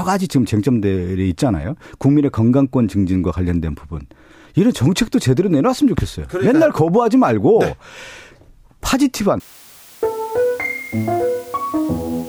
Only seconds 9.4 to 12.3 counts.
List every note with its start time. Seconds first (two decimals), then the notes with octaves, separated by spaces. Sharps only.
10.03 A4
10.35 B4
10.60 C7
10.92 A2
11.07 F4
11.20 B4
11.54 C#6
11.74 D#4
11.89 E2